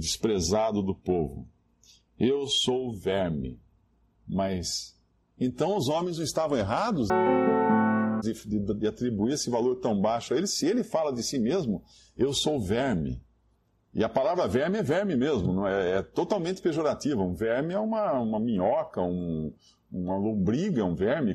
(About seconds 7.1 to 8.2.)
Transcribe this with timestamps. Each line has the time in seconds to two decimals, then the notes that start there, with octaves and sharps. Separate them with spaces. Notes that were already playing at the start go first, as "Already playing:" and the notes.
Already playing: A2 F#3 F#4 A4
7.26 C4
7.47 A3
7.69 A2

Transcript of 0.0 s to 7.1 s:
desprezado do povo. Eu sou verme. Mas então os homens não estavam errados